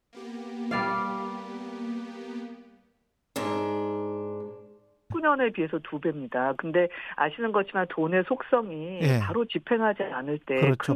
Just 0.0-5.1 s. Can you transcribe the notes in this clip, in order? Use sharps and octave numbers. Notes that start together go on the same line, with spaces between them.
A#3 B3 G4
G3 D5 F5
G#2 D4